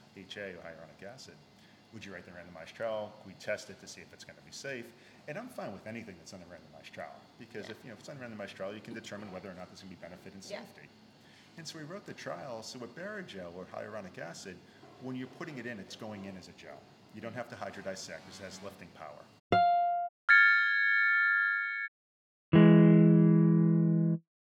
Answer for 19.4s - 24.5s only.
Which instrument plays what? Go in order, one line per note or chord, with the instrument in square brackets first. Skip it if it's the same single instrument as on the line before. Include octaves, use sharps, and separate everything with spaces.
[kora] F5
[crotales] F6 G#6 A6 C#7
[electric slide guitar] E3 G#3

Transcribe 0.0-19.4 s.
HA or hyaluronic acid, would you write the randomized trial? We test it to see if it's going to be safe. And I'm fine with anything that's on a randomized trial because if you know if it's on a randomized trial, you can determine whether or not there's going to be benefit and Yeah. safety. And so we wrote the trial. So with Barrigel or hyaluronic acid, when you're putting it in, it's going in as a gel. You don't have to hydrodissect because it has lifting power.